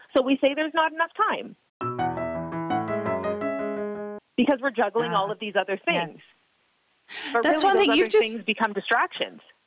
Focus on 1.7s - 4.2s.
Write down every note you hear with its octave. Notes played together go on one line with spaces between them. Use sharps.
B2 E6
E2 F#5
E2 E5
E3
E3
A2 F#5
G#3 E5
F#2 E5
G#3 D#5
C#4 E5
G#3
G#3
G#3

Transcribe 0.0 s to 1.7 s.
So we say there's not enough time